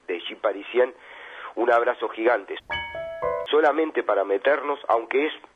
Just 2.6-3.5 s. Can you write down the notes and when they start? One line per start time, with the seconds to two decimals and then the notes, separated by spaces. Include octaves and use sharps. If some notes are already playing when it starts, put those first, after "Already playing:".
2.70 A#5 G#6 C#7 F#7
2.95 E5
3.22 B4 C5 D5 E5 B5 C6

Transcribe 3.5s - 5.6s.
Solamente para meternos, aunque es